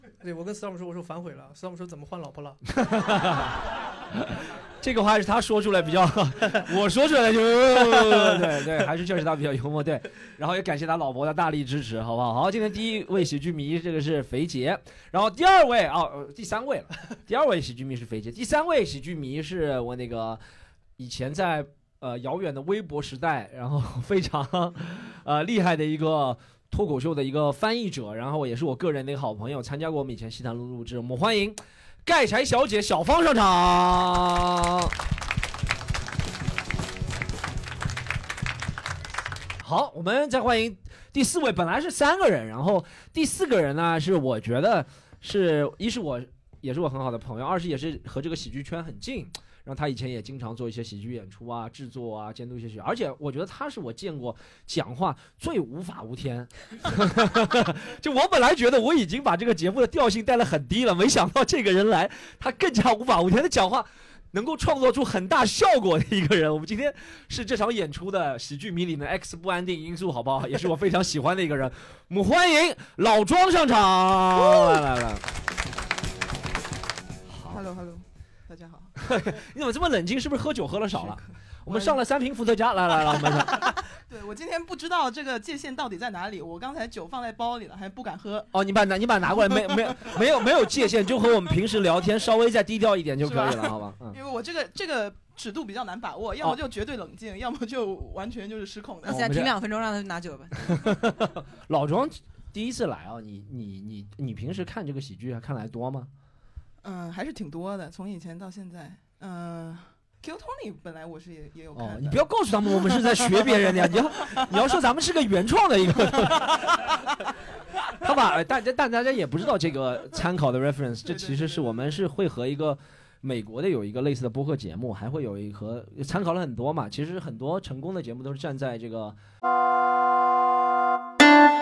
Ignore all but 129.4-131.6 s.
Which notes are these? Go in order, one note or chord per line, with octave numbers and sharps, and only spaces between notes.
B3 F4 F5
D4 E4 C#5 A5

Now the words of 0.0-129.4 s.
对我跟 Storm 说，我说反悔了。Storm 说怎么换老婆了？这个话是他说出来比较，我说出来就对对，还是确实他比较幽默，对。然后也感谢他老婆的大力支持，好不好？好，今天第一位喜剧迷这个是肥杰，然后第二位啊、呃第三位了，第二位喜剧迷是肥杰，第三位喜剧迷是我那个以前在呃遥远的微博时代，然后非常呃厉害的一个。脱口秀的一个翻译者，然后也是我个人的一个好朋友，参加过我们以前西坛路录制。我们欢迎盖柴小姐小芳上场。好，我们再欢迎第四位，本来是三个人，然后第四个人呢是我觉得是一是我也是我很好的朋友，二是也是和这个喜剧圈很近，然后他以前也经常做一些喜剧演出啊、制作啊、监督一些喜剧，而且我觉得他是我见过讲话最无法无天。就我本来觉得我已经把这个节目的调性带得很低了，没想到这个人来，他更加无法无天的讲话。能够创作出很大效果的一个人，我们今天 是这场演出的喜剧迷里面 X 不安定因素，好不好？也是我非常喜欢的一个人。我们欢迎老庄上场，来来来，Hello Hello，大家好。你怎么这么冷静？是不是喝酒喝了少了？我们上了三瓶伏特加，来来来，我们对我今天不知道这个界限到底在哪里，我刚才酒放在包里了，还不敢喝。哦，你把拿你把拿过来，没没没有没有界限，就和我们平时聊天稍微再低调一点就可以了，好吧？嗯，因为我这个这个尺度比较难把握，要么就绝对冷静，要么就完全就是失控的。那现在停两分钟，让他拿酒吧。老庄第一次来啊，你你你你平时看这个喜剧还看来多吗？嗯，还是挺多的，从以前到现在。嗯，Q Tony 本来我是也也有看的。，哦你不要告诉他们我们是在学别人的呀，你要 你要说咱们是个原创的一个。他把大家但大家也不知道这个参考的 reference，这其实是我们是会和一个 美国的有一个类似的播客节目，还会有一和参考了很多嘛。其实很多成功的节目都是站在这个